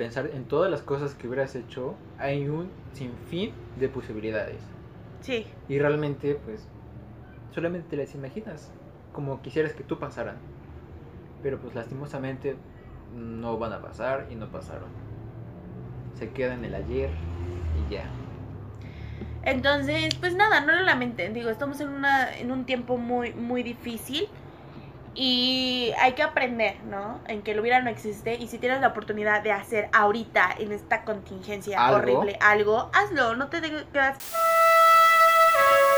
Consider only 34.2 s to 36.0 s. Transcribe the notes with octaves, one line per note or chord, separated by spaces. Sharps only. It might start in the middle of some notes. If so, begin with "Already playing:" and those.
E5
C#5